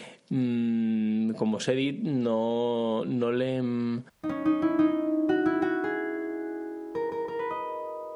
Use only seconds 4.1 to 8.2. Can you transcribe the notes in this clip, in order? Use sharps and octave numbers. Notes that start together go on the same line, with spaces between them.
D#4
C#4
D#4
E4
D#4
F#4
E4
F#4
G#4
A#4
A#4
A#4
B4
D#5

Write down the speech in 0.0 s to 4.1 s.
Mm, com us he dit no, no l'hem